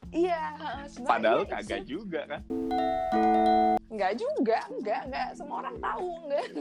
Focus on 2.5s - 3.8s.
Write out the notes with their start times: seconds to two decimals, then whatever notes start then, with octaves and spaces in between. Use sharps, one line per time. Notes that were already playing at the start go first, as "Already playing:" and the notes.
Already playing: C4 E4 A4
2.71 F#5
2.78 E5
3.12 A3 E4 A4 F#5
3.23 F#5
3.34 E5
3.46 F#5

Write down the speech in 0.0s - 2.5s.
Iya, Padahal itu- kagak juga kan.